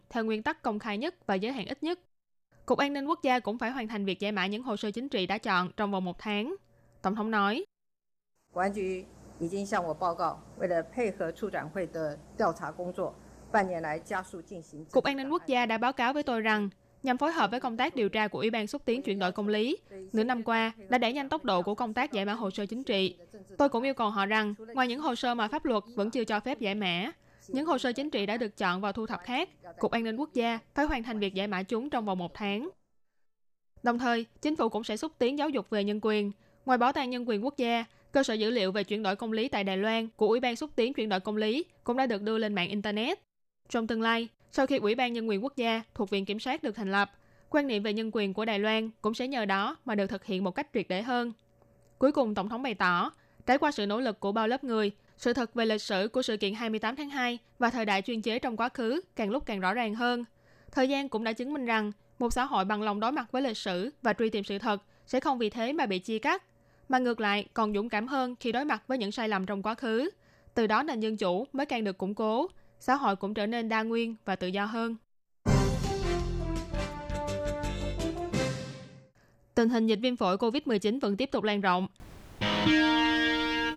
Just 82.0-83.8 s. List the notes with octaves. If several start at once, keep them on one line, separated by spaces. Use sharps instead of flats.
G#2 E3
A#3 D#4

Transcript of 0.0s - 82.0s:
theo nguyên tắc công khai nhất và giới hạn ít nhất. Cục An ninh Quốc gia cũng phải hoàn thành việc giải mã những hồ sơ chính trị đã chọn trong vòng một tháng. Tổng thống nói. 已经向我报告，为了配合处长会的调查工作，半年来加速进行。Cục An ninh Quốc gia đã báo cáo với tôi rằng, nhằm phối hợp với công tác điều tra của Ủy ban xúc tiến chuyển đổi công lý, nửa năm qua đã đẩy nhanh tốc độ của công tác giải mã hồ sơ chính trị. Tôi cũng yêu cầu họ rằng, ngoài những hồ sơ mà pháp luật vẫn chưa cho phép giải mã, những hồ sơ chính trị đã được chọn vào thu thập khác, Cục An ninh Quốc gia phải hoàn thành việc giải mã chúng trong vòng một tháng. Đồng thời, chính phủ cũng sẽ xúc tiến giáo dục về nhân quyền. Ngoài Bảo tàng Nhân quyền Quốc gia, cơ sở dữ liệu về chuyển đổi công lý tại Đài Loan của Ủy ban xúc tiến chuyển đổi công lý cũng đã được đưa lên mạng Internet. Trong tương lai, sau khi Ủy ban Nhân quyền Quốc gia thuộc Viện Kiểm sát được thành lập, quan niệm về nhân quyền của Đài Loan cũng sẽ nhờ đó mà được thực hiện một cách triệt để hơn. Cuối cùng, Tổng thống bày tỏ, trải qua sự nỗ lực của bao lớp người, sự thật về lịch sử của sự kiện 28 tháng 2 và thời đại chuyên chế trong quá khứ càng lúc càng rõ ràng hơn. Thời gian cũng đã chứng minh rằng một xã hội bằng lòng đối mặt với lịch sử và truy tìm sự thật sẽ không vì thế mà bị chia cắt, mà ngược lại còn dũng cảm hơn khi đối mặt với những sai lầm trong quá khứ. Từ đó nền dân chủ mới càng được củng cố, xã hội cũng trở nên đa nguyên và tự do hơn. Tình hình dịch viêm phổi COVID-19 vẫn tiếp tục lan rộng.